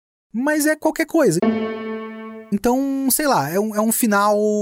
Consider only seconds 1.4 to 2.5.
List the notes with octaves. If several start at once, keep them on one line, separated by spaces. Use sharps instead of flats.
A3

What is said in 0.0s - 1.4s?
mas é qualquer coisa.